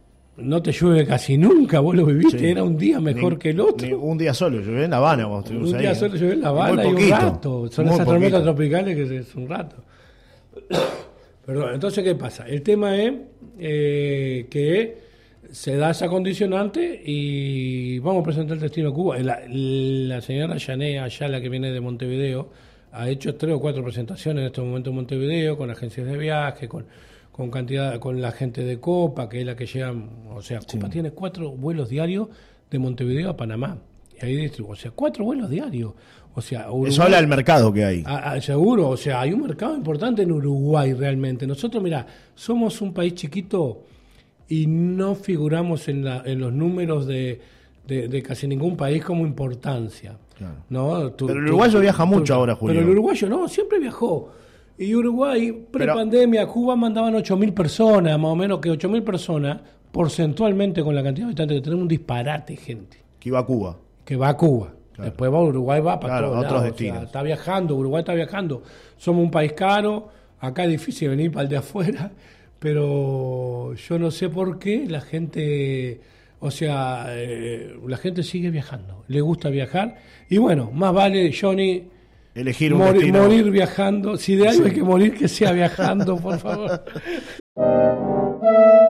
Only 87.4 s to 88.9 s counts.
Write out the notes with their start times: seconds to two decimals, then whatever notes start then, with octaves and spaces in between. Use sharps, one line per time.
87.57 D#2 B2 G3 D4 C5 D#5
87.96 F#1 D#3 G3 B3
88.42 A3 A#3 E5